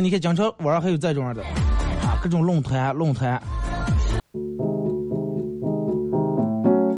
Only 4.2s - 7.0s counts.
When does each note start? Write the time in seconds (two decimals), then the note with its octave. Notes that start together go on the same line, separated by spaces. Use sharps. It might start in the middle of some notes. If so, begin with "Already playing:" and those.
4.34 D2
4.59 C3 D#3 G#3
4.84 D2
5.11 C3 D#3 G#3
5.35 D2
5.61 C3 D#3 G#3
5.88 D2
6.12 C3 D#3 G#3
6.37 A2
6.64 F#3 A3 C#4 F#4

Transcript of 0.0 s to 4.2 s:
你看，经常网上还有这种的啊，各种论坛论坛。